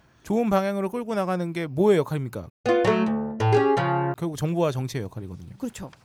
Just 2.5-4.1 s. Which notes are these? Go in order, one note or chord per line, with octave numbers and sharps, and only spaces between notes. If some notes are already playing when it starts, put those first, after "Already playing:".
B3 F4
F#3 A3
D2
A2
C#4 G4 G#4
C#3 F3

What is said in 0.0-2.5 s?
좋은 방향으로 끌고 나가는 게 뭐의 역할입니까?